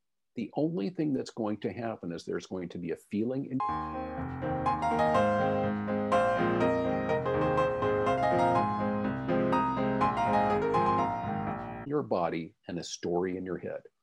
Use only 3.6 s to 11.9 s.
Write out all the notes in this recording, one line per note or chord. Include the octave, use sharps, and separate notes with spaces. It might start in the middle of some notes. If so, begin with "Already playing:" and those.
Already playing: G#5 C6
D#2
D#3 C4
F1
D#2 D#3 C4
D#2 G#5 C6
F5 A#5
D#3 A#3
D#5 G#5
G#2 C5 F5
D#3 G#3 C4
G#2
G#3 C4
A#1 C5 F5
A#2 F3 G#3 C4
F2 A#4 D#5
D#3 G#3 C4
F1 A#4 D#5
G#4 C5
D#2 D#3
G#4 C5
A#1 G#4 C5
G#2 G#3 C4 G#4 C5
C2 C5 F5
F5
D#5 G#5
A#2 F3 C4
F5 A#5
G#2 G#5 C6
G#3 C4
C2
C3 F3 G#3 C4
C2 A#5 D#6
C3 G#3 C4
A#1 G#5 C6
F5 A#5
G#2 G#3 C4
D#5 G#5
G#1 G#4
A#4
G#2 F3 C4 G#5 C6
G#5 C6
A#1 F5 A#5
G#2 D#3
A#1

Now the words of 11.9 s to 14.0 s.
your body and a story in your head.